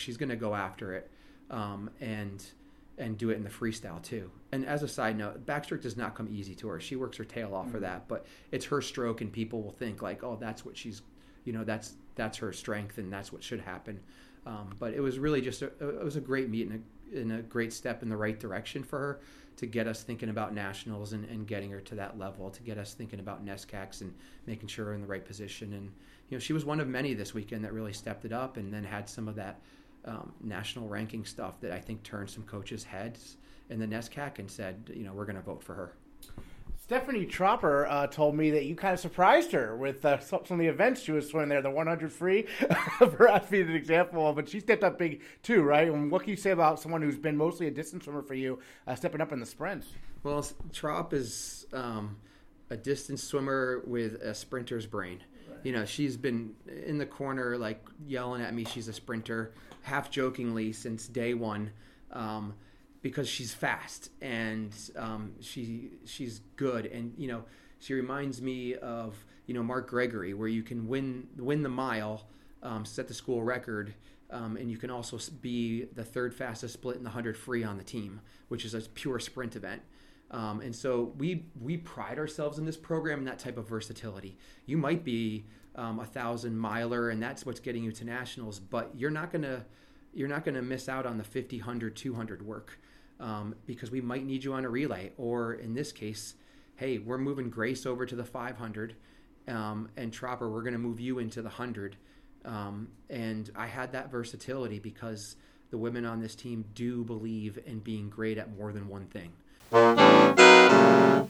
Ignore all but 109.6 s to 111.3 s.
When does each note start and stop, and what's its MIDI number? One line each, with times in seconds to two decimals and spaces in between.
109.73 109.91 46
109.98 110.28 45
109.98 110.28 52
109.98 110.28 55
109.98 110.28 59
109.98 110.28 61
109.98 110.28 62
110.38 110.65 54
110.38 110.65 60
110.38 110.65 63
110.38 110.65 70
110.38 110.65 71
110.38 110.65 77
110.68 111.19 46
110.68 111.19 49
110.68 111.19 54
110.68 111.19 55
110.68 111.19 57
110.68 111.19 58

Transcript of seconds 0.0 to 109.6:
She's going to go after it um, and and do it in the freestyle too. And as a side note, backstroke does not come easy to her. She works her tail off mm-hmm. for that, but it's her stroke, and people will think like, oh, that's what she's, you know, that's that's her strength, and that's what should happen. Um, but it was really just a, it was a great meet and a, and a, great step in the right direction for her to get us thinking about nationals and, and getting her to that level, to get us thinking about NESCACs and making sure we're in the right position. And you know, she was one of many this weekend that really stepped it up and then had some of that um, national ranking stuff that I think turned some coaches' heads in the NESCAC and said, you know, we're going to vote for her. Stephanie Tropper uh, told me that you kind of surprised her with uh, some of the events she was swimming there, the 100 free, for us being an example of, but she stepped up big too, right? And what can you say about someone who's been mostly a distance swimmer for you, uh, stepping up in the sprints? Well, Trop is um, a distance swimmer with a sprinter's brain. You know, she's been in the corner, like yelling at me. She's a sprinter, half jokingly since day one. um, because she's fast and um, she she's good, and you know she reminds me of you know Mark Gregory, where you can win win the mile, um, set the school record. Um, and you can also be the third fastest split in the 100 free on the team, which is a pure sprint event. Um, and so we we pride ourselves in this program and that type of versatility. You might be um, a thousand miler, and that's what's getting you to nationals, but you're not gonna you're not gonna miss out on the 50, 100, 200 work um, because we might need you on a relay, or in this case, hey, we're moving Grace over to the 500, um, and Tropper, we're gonna move you into the 100. Um, and I had that versatility because the women on this team do believe in being great at more than one thing